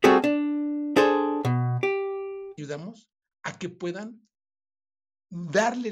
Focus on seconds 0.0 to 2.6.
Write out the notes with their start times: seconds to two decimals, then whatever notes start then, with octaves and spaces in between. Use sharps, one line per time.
0.04 G3 A3 C4 F#4 G#4 A4
0.24 D4
0.96 D4 G#4 A4 C5
1.45 B2
1.83 G4